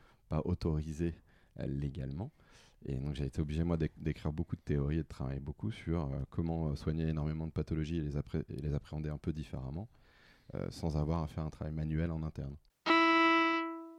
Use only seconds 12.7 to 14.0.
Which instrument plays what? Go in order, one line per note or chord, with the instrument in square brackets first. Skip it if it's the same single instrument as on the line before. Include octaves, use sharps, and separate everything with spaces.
[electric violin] E4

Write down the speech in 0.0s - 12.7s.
pas autorisé légalement. Et donc j'ai été obligé moi d'éc- d'écrire beaucoup de théories et de travailler beaucoup sur euh, comment euh, soigner énormément de pathologies et les, appré- et les appréhender un peu différemment, euh, sans avoir à faire un travail manuel en interne